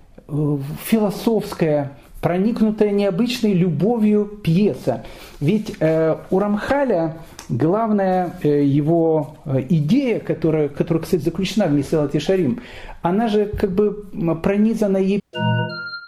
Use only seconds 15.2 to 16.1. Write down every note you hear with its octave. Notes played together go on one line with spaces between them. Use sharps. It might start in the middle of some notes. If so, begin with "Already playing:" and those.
A#2 E3 G#3 B4 A#5
F6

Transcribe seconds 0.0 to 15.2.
э, философская, проникнутая необычной любовью пьеса. Ведь э, у Рамхаля главная э, его э, идея, которая, которая, кстати, заключена в Месилат Шарим, она же как бы пронизана, ей